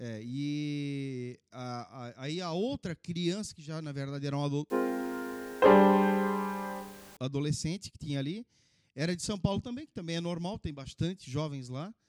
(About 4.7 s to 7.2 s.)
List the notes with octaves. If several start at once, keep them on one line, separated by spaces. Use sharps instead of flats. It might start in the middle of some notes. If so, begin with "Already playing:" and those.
Already playing: G#3 C4 F4 A#4
G3 D4 G#4 C5